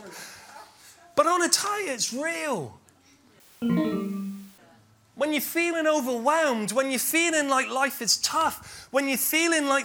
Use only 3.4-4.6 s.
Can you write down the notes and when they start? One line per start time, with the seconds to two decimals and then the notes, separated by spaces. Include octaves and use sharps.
3.62 A#3
3.69 F3
3.77 D#4
3.84 A3
3.92 G3